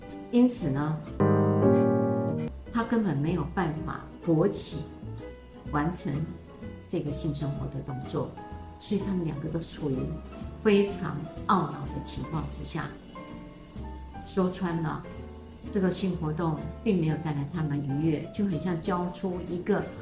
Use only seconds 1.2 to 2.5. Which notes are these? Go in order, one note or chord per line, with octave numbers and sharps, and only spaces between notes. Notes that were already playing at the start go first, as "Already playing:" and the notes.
Already playing: G#2 D#3 G3
A#2 G3 C#4 G4
D#3 A#3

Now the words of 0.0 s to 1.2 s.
因此呢，